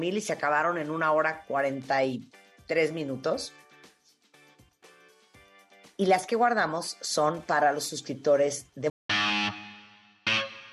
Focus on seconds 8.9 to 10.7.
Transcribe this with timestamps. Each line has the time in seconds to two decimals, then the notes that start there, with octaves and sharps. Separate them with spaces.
9.10 G#2
10.27 A2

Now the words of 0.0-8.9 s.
mil y se acabaron en una hora 43 minutos. Y las que guardamos son para los suscriptores de